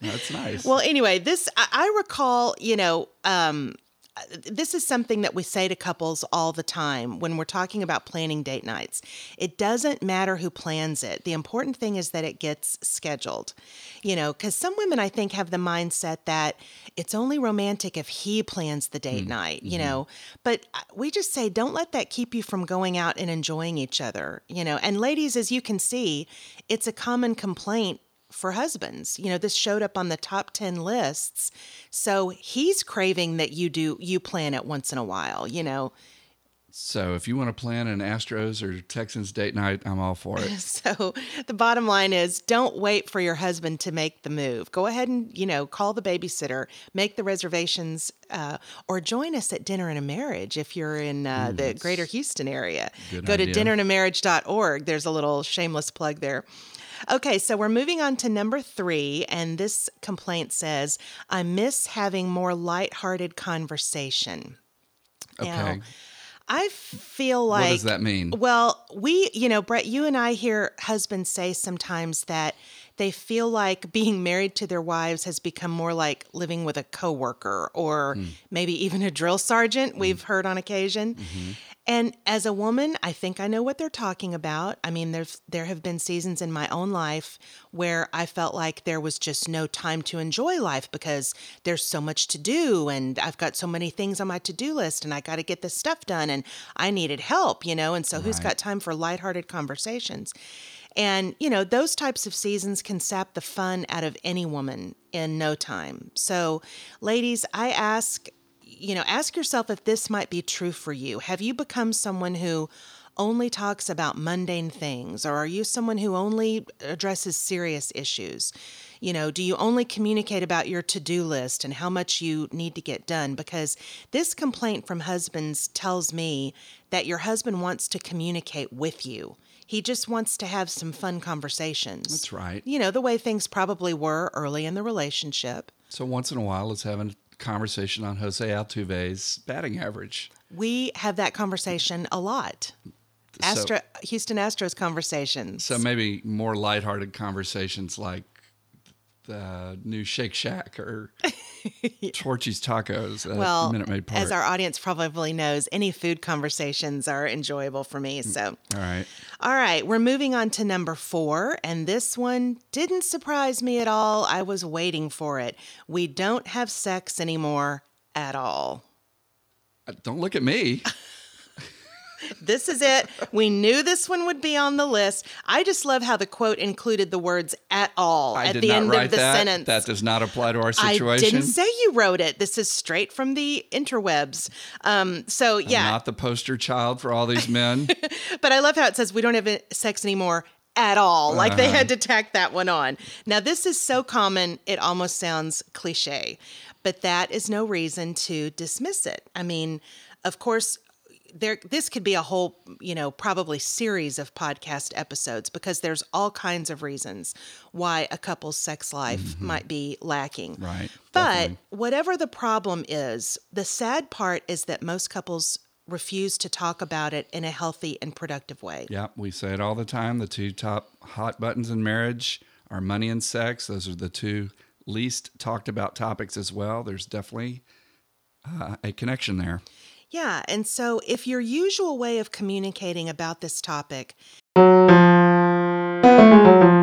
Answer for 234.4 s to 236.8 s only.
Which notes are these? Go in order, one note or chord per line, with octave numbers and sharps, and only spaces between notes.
F#3
F3
B3
A3
G#3
F#3
F3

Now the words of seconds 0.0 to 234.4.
That's nice. Well, anyway, this I, I recall, you know, um, this is something that we say to couples all the time when we're talking about planning date nights. It doesn't matter who plans it. The important thing is that it gets scheduled. You know, because some women I think have the mindset that it's only romantic if he plans the date night, you know. But uh, we just say don't let that keep you from going out and enjoying each other, you know. And ladies, as you can see, it's a common complaint for husbands. You know, this showed up on the top 10 lists. So he's craving that you do, you plan it once in a while, you know. so if you want to plan an Astros or Texans date night, I'm all for it. So the bottom line is don't wait for your husband to make the move. Go ahead and, you know, call the babysitter, make the reservations, uh, or join us at Dinner and a Marriage if you're in uh, the greater Houston area. Go to idea. dinnerandamarriage.org. There's a little shameless plug there. Okay, so we're moving on to number three, and this complaint says, I miss having more lighthearted conversation. Now, Okay. I feel like what does that mean? well, we, you know, Brett, you and I hear husbands say sometimes that they feel like being married to their wives has become more like living with a coworker or hmm. maybe even a drill sergeant, hmm. we've heard on occasion. Mm-hmm. And as a woman, I think I know what they're talking about. I mean, there's there have been seasons in my own life where I felt like there was just no time to enjoy life because there's so much to do and I've got so many things on my to-do list and I got to get this stuff done and I needed help, you know, and so who's got time for lighthearted conversations? And, you know, those types of seasons can sap the fun out of any woman in no time. So, ladies, I ask, you know, ask yourself if this might be true for you. Have you become someone who only talks about mundane things, or are you someone who only addresses serious issues? You know, do you only communicate about your to do list and how much you need to get done? Because this complaint from husbands tells me that your husband wants to communicate with you. He just wants to have some fun conversations. That's right. You know, the way things probably were early in the relationship. So once in a while, let's have a conversation on Jose Altuve's batting average. We have that conversation a lot. Astro, Houston Astros conversations. So maybe more lighthearted conversations like the new Shake Shack or Torchy's Tacos at well, Minute Maid Park. as our audience probably knows, any food conversations are enjoyable for me. So, All right. all right, we're moving on to number four, and this one didn't surprise me at all. I was waiting for it. We don't have sex anymore at all. Uh, Don't look at me. This is it. We knew this one would be on the list. I just love how the quote included the words at all I at the end of the that. sentence. That does not apply to our situation. I didn't say you wrote it. This is straight from the interwebs. Um, so I'm yeah, not the poster child for all these men. but I love how it says we don't have sex anymore at all. Like they had to tack that one on. Now this is so common it almost sounds cliche, but that is no reason to dismiss it. I mean, of course. There, this could be a whole, you know, probably series of podcast episodes because there's all kinds of reasons why a couple's sex life might be lacking. Right, But definitely. whatever the problem is, the sad part is that most couples refuse to talk about it in a healthy and productive way. yeah, we say it all the time. The two top hot buttons in marriage are money and sex. Those are the two least talked about topics as well. There's definitely uh, a connection there. Yeah. And so if your usual way of communicating about this topic